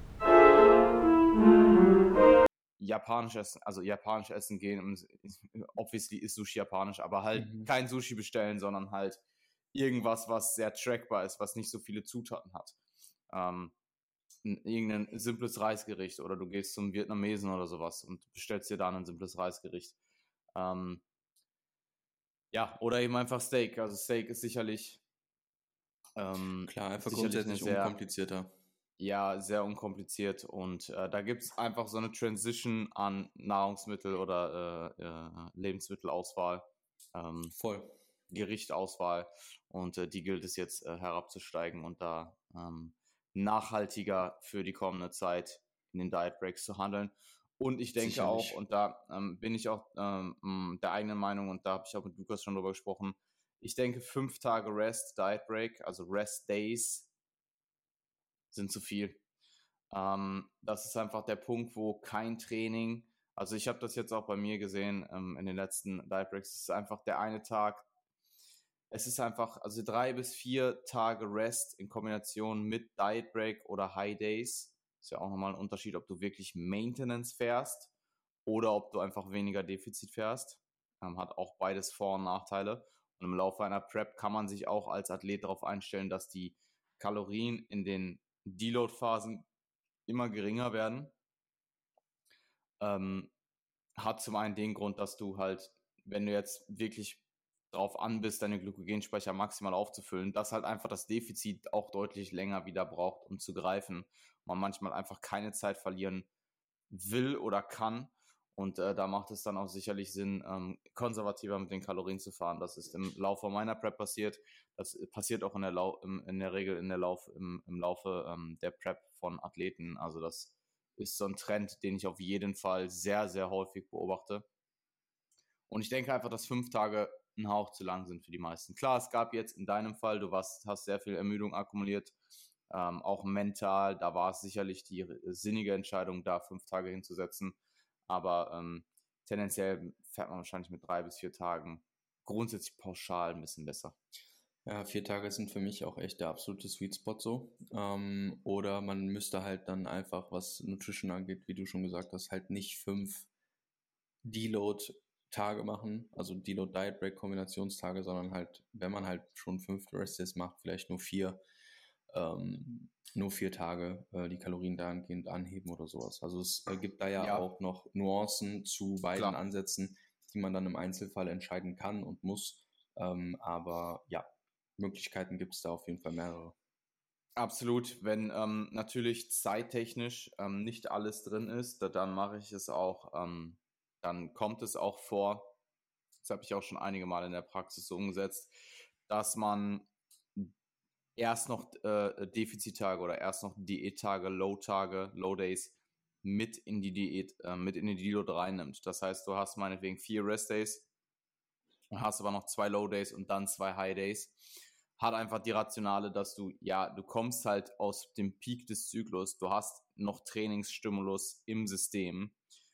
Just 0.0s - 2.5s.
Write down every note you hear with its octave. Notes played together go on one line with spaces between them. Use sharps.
D4 F4 G#4 A4 C5 E5
A#3 F4
E4
G#3 A3 F4
F#3 G3
A#3 D#4 A#4 C5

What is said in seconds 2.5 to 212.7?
japanisch essen, also japanisch essen gehen. Obviously ist Sushi japanisch, aber halt mhm. kein Sushi bestellen, sondern halt irgendwas, was sehr trackbar ist, was nicht so viele Zutaten hat. Ähm, irgendein simples Reisgericht oder du gehst zum Vietnamesen oder sowas und bestellst dir dann ein simples Reisgericht. Ähm, ja, oder eben einfach Steak. Also Steak ist sicherlich ähm, klar einfach grundsätzlich sehr, unkomplizierter ja sehr unkompliziert und äh, da gibt es einfach so eine Transition an Nahrungsmittel oder äh, äh, Lebensmittelauswahl. Ähm, Voll. Gerichtauswahl und äh, die gilt es jetzt äh, herabzusteigen und da ähm, nachhaltiger für die kommende Zeit in den Diet Breaks zu handeln. Und ich denke Sicherlich. auch, und da ähm, bin ich auch ähm, der eigenen Meinung und da habe ich auch mit Lukas schon drüber gesprochen, ich denke fünf Tage Rest, Diet Break, also Rest Days sind zu viel. Ähm, das ist einfach der Punkt, wo kein Training, also ich habe das jetzt auch bei mir gesehen ähm, in den letzten Diet Breaks, es ist einfach der eine Tag, es ist einfach, also drei bis vier Tage Rest in Kombination mit Diet Break oder High Days. Ist ja auch nochmal ein Unterschied, ob du wirklich Maintenance fährst oder ob du einfach weniger Defizit fährst. Ähm, hat auch beides Vor- und Nachteile. Und im Laufe einer Prep kann man sich auch als Athlet darauf einstellen, dass die Kalorien in den Deload-Phasen immer geringer werden. Ähm, hat zum einen den Grund, dass du halt, wenn du jetzt wirklich drauf an bist, deine Glykogenspeicher maximal aufzufüllen, dass halt einfach das Defizit auch deutlich länger wieder braucht, um zu greifen. Man manchmal einfach keine Zeit verlieren will oder kann und äh, da macht es dann auch sicherlich Sinn, ähm, konservativer mit den Kalorien zu fahren. Das ist im Laufe meiner Prep passiert. Das passiert auch in der, Lau im, in der Regel in der Lauf, im, im Laufe ähm, der Prep von Athleten. Also das ist so ein Trend, den ich auf jeden Fall sehr, sehr häufig beobachte. Und ich denke einfach, dass fünf Tage ein Hauch zu lang sind für die meisten. Klar, es gab jetzt in deinem Fall, du warst, hast sehr viel Ermüdung akkumuliert, ähm, auch mental. Da war es sicherlich die sinnige Entscheidung, da fünf Tage hinzusetzen aber ähm, tendenziell fährt man wahrscheinlich mit drei bis vier Tagen grundsätzlich pauschal ein bisschen besser. Ja, vier Tage sind für mich auch echt der absolute Sweet Spot so. Ähm, oder man müsste halt dann einfach, was Nutrition angeht, wie du schon gesagt hast, halt nicht fünf Deload Tage machen, also Deload Diet Break Kombinationstage, sondern halt, wenn man halt schon fünf Rest Days macht, vielleicht nur vier, ähm, nur vier Tage äh, die Kalorien dahingehend anheben oder sowas. Also es äh, gibt da ja, ja, auch noch Nuancen zu beiden Klar. Ansätzen, die man dann im Einzelfall entscheiden kann und muss. Ähm, aber ja, Möglichkeiten gibt es da auf jeden Fall mehrere. Absolut. Wenn ähm, natürlich zeittechnisch ähm, nicht alles drin ist, da, dann mache ich es auch, ähm, dann kommt es auch vor, das habe ich auch schon einige Mal in der Praxis umgesetzt, dass man erst noch äh, Defizittage oder erst noch Diättage, Low-Tage, Low-Days mit in die Diät, äh, mit in die Deload reinnimmt. Das heißt, du hast meinetwegen vier Rest-Days, hast aber noch zwei Low-Days und dann zwei High-Days. Hat einfach die Rationale, dass du, ja, du kommst halt aus dem Peak des Zyklus, du hast noch Trainingsstimulus im System